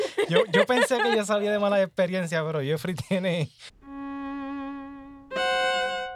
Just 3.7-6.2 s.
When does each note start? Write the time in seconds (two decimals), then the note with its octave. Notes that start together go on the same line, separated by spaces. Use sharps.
3.86 C#4
5.32 C5 F#5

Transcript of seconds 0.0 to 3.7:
Yo, yo pensé que yo sabía de malas experiencias, pero Jeffrey tiene,